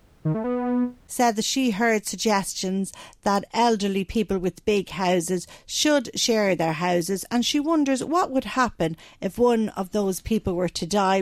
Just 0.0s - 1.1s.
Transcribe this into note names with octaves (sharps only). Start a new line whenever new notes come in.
D#3
A3
B3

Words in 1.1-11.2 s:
said that she heard suggestions that elderly people with big houses should share their houses, and she wonders what would happen if one of those people were to die.